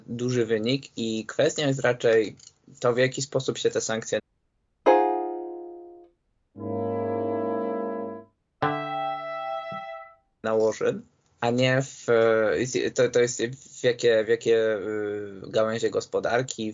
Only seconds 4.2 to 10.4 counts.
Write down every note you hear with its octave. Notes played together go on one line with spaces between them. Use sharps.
D#4 F4 G#4 C5 F#5
G#2 A#3 C#4 E4
D3 E5 G5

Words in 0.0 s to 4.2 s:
duży wynik i kwestia jest raczej to, w jaki sposób się te sankcje